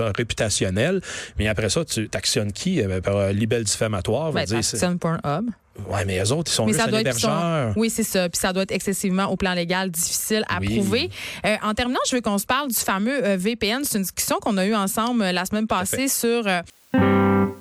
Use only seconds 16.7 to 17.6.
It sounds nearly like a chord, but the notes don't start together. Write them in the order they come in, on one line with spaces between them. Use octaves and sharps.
C4 G2 G3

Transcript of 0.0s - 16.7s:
réputationnel, mais après ça, tu t'actionnes qui? Euh, par libelle diffamatoire. va Ben, dire, Ouais, mais eux autres, ils sont Mais ça doit être oui, c'est ça. Puis ça doit être excessivement au plan légal difficile à Oui. prouver. Euh, en terminant, je veux qu'on se parle du fameux euh, VPN. C'est une discussion qu'on a eue ensemble euh, la semaine passée sur